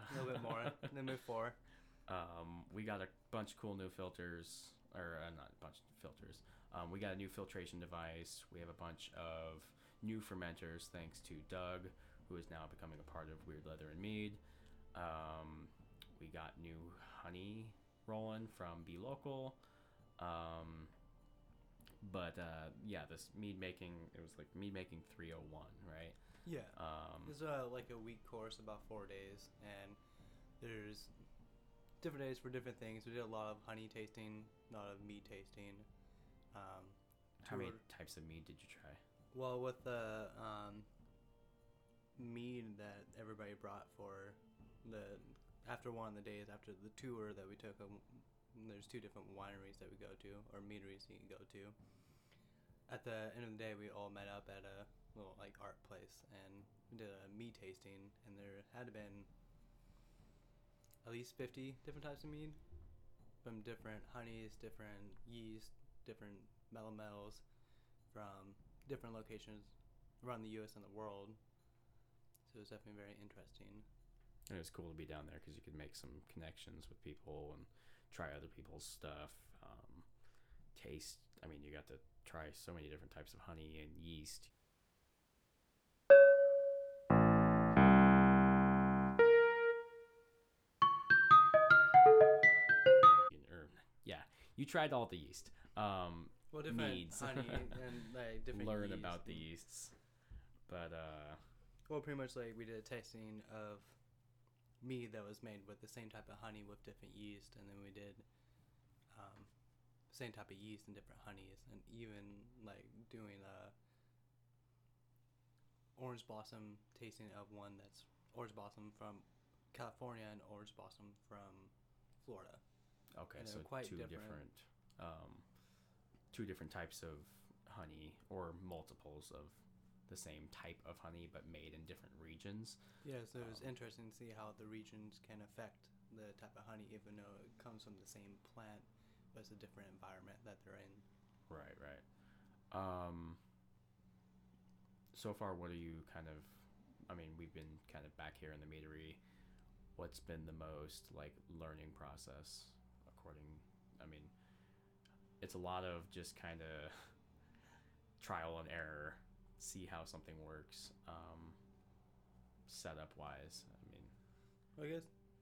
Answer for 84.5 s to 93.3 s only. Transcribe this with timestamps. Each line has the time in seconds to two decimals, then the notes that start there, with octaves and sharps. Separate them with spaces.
86.10 C#5
87.10 A1
87.76 C2
89.19 A#4
90.82 C#6
91.10 G6
91.31 D#6
91.54 D#5
91.70 F6
91.94 F#5
92.06 A4
92.21 D#5
92.43 B6
92.69 G6
92.86 C5
93.03 D#6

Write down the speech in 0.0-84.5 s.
A little bit more than before. Um, we got a bunch of cool new filters, or uh, not a bunch of filters. Um, we got a new filtration device. We have a bunch of new fermenters, thanks to Doug, who is now becoming a part of Wyrd Leather and Mead. Um, we got new honey rolling from Be Local. Um, but uh, yeah, this mead making, it was like mead making 301, right? yeah Um, It's uh, like a week course, about four days, and there's different days for different things. We did a lot of honey tasting, a lot of mead tasting. Um, how many types of mead did you try? Well, with the um, mead that everybody brought for the after one of the days after the tour that we took, um, there's two different wineries that we go to or meaderies you can go to. At the end of the day, we all met up at a little like art place and we did a mead tasting, and there had been at least 50 different types of mead from different honeys, different yeast, different melomels from different locations around the U.S. and the world. So it was definitely very interesting. And it was cool to be down there because you could make some connections with people and try other people's stuff. Um, taste. I mean, you got to try so many different types of honey and yeast.